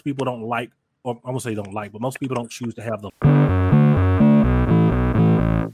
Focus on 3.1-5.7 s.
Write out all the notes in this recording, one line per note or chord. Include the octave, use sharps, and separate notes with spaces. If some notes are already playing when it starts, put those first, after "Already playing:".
D3 B3 D4
F#2
D3 A3
F#2
D3 A3
B1
A2 E3
B1
A2 E3
A1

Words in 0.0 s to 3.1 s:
people don't like or I won't say don't like, but most people don't choose to have the